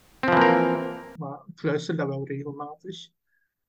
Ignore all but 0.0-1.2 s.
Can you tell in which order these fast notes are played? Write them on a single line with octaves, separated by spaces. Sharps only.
C4 F3 E3 A#3 A#4